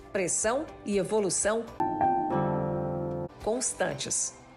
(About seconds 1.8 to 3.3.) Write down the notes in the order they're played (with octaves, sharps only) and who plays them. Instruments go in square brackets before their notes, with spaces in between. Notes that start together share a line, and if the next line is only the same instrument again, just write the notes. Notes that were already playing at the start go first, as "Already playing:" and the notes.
Already playing: [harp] E3 [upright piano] G5 A5
[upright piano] G5
[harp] F2 D3 G3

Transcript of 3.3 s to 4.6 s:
constantes.